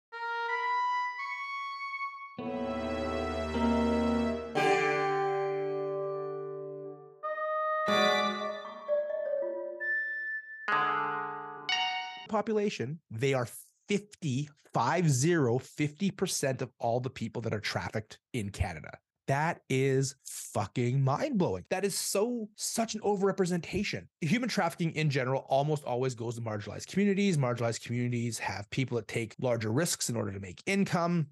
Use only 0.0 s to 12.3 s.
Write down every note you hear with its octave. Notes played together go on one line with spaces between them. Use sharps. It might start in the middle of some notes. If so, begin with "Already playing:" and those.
A#4
B5
C#6
D#2 A2 B3 E5
B2 A#3 C4 A#4
D3 G4
D#5
G#3 F#4 D5 D6 B6
D#5
C#6
D5
D#5
C#5
F4
A6
D3 G#3
F#5 A#5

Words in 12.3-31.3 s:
population, they are 50, 50, 50% of all the people that are trafficked in Canada. That is fucking mind blowing. That is so, such an overrepresentation. Human trafficking in general almost always goes to marginalized communities. Marginalized communities have people that take larger risks in order to make income,